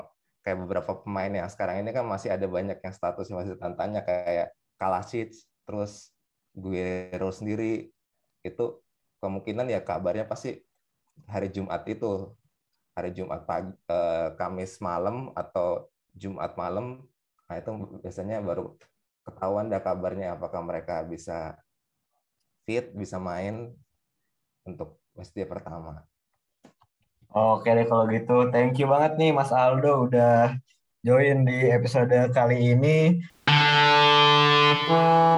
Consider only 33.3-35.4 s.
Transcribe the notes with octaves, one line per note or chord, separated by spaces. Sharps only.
D3
E3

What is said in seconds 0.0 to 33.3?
kayak beberapa pemain yang sekarang ini kan masih ada banyak yang statusnya masih tantanya kayak Kalasic terus Guerrero sendiri itu kemungkinan ya kabarnya pasti hari Jumat itu hari Jumat pagi eh, Kamis malam atau Jumat malam nah itu biasanya baru ketahuan dah kabarnya apakah mereka bisa fit bisa main untuk match pertama. Oke deh kalau gitu, thank you banget nih Mas Aldo udah join di episode kali ini.